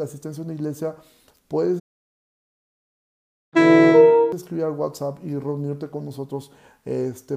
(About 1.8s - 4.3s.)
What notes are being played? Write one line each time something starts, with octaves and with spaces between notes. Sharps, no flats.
B2 D3 E3 E4
A#4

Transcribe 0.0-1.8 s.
asistencia a una iglesia, puedes